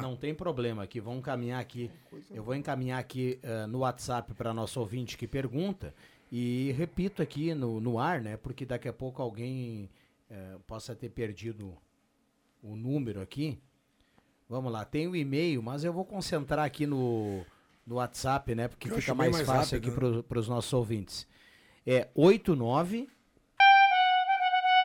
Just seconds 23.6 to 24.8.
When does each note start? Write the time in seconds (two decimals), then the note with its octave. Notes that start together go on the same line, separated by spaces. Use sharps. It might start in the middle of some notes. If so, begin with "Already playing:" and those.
Already playing: G5
23.90 F#5
24.27 G5
24.39 F#5
24.52 F#5
24.63 F#5